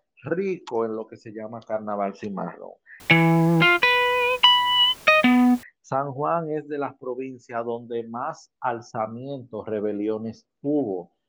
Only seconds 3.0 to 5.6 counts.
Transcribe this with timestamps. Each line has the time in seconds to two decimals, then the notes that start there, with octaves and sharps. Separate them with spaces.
3.11 E3
3.62 F4
3.83 B4
4.44 B5
5.08 D#5
5.24 B3